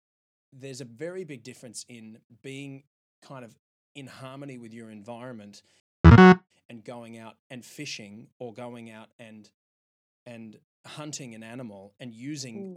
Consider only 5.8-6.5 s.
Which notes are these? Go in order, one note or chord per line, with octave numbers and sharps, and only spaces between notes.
E2
A#2
F#3